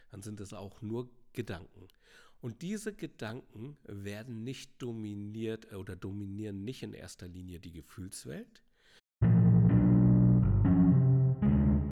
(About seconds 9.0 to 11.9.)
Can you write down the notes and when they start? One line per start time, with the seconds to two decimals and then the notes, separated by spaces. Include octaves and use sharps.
9.22 A#2 E3 F3
9.69 B2 F#3 D4
10.43 G1
10.65 F3 F#3 C#4
10.92 C3
11.42 D2 G#3